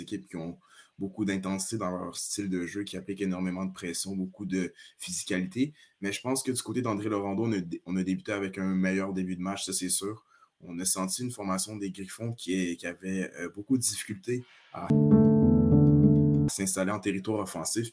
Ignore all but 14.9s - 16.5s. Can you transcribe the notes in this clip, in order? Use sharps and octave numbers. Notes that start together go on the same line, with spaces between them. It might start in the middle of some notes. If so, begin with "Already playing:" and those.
Already playing: D3 A3
A3
E2
D3
A3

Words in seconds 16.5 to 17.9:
s'installer en territoire offensif.